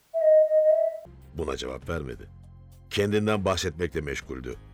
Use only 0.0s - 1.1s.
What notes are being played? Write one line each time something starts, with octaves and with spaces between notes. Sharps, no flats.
E5
D#5
D#5
D#5
E5